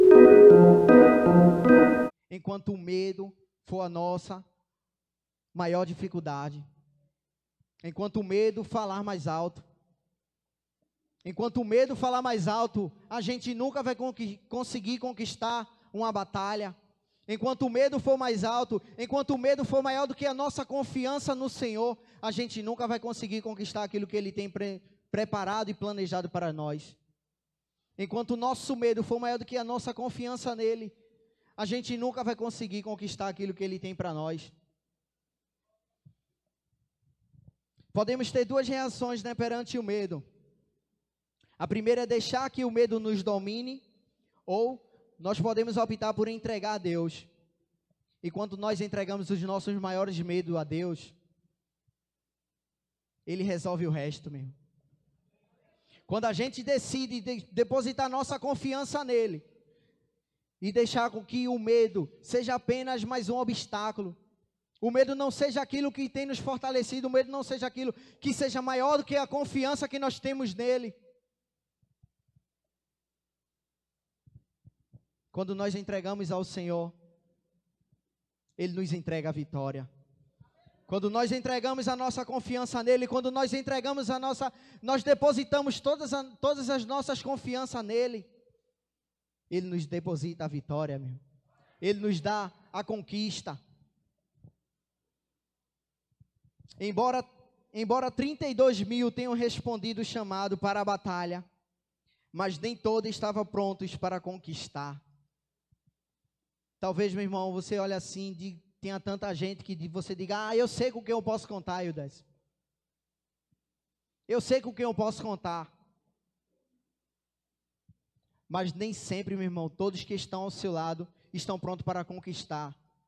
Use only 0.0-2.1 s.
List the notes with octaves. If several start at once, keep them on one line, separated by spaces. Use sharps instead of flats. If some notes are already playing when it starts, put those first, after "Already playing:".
Already playing: F#4 G#4
B3 D#4
G#4
F3
B3 D#4
F3
B3 D#4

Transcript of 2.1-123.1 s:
enquanto o medo for a nossa maior dificuldade. Enquanto o medo falar mais alto. Enquanto o medo falar mais alto, a gente nunca vai conseguir conquistar uma batalha. Enquanto o medo for mais alto, enquanto o medo for maior do que a nossa confiança no Senhor, a gente nunca vai conseguir conquistar aquilo que Ele tem pre preparado e planejado para nós. Enquanto o nosso medo for maior do que a nossa confiança nele, a gente nunca vai conseguir conquistar aquilo que ele tem para nós. Podemos ter duas reações né, perante o medo. A primeira é deixar que o medo nos domine, ou nós podemos optar por entregar a Deus. E quando nós entregamos os nossos maiores medos a Deus, Ele resolve o resto mesmo. Quando a gente decide depositar nossa confiança nele e deixar com que o medo seja apenas mais um obstáculo, o medo não seja aquilo que tem nos fortalecido, o medo não seja aquilo que seja maior do que a confiança que nós temos nele. Quando nós entregamos ao Senhor, Ele nos entrega a vitória. Quando nós entregamos a nossa confiança nele, quando nós entregamos a nossa, nós depositamos todas, a, todas as nossas confianças nele, ele nos deposita a vitória, meu. Ele nos dá a conquista. Embora, embora 32 mil tenham respondido o chamado para a batalha, mas nem todos estavam prontos para conquistar. Talvez, meu irmão, você olhe assim de tenha tanta gente que você diga, ah, eu sei com quem eu posso contar, Ildes. Eu sei com quem eu posso contar. Mas nem sempre, meu irmão, todos que estão ao seu lado estão prontos para conquistar